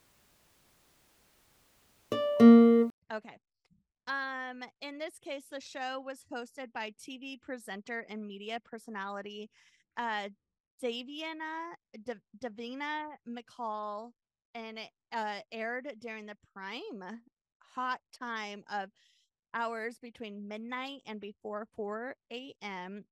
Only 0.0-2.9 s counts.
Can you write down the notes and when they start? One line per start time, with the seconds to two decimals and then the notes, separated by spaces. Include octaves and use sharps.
2.12 D5
2.40 A#3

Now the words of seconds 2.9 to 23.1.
Okay. Um, in this case, the show was hosted by TV presenter and media personality uh Daviana Da- Davina McCall, and it uh, aired during the prime hot time of hours between midnight and before 4 a.m.